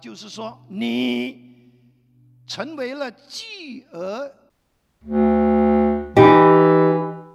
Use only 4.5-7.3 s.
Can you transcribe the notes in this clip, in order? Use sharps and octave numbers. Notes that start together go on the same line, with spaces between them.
D2
E3 D#4 G4